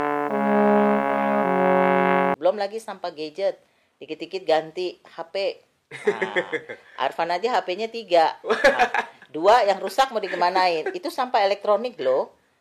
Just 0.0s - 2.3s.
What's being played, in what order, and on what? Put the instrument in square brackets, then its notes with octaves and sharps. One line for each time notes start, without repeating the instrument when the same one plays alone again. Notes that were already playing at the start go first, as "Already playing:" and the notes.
Already playing: [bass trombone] D3
[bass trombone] C#3 [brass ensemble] G#3
[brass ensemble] G#3
F#3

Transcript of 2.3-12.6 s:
Belum lagi sampah gadget, dikit-dikit ganti HP. Nah, Arfan aja HP-nya tiga, Nah, dua yang rusak mau dikemanain? Itu sampah elektronik loh.